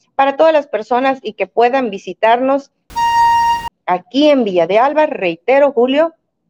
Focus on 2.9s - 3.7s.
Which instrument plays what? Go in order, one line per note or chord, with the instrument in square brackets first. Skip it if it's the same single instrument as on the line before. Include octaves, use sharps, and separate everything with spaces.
[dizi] A#5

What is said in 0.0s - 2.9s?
para todas las personas y que puedan visitarnos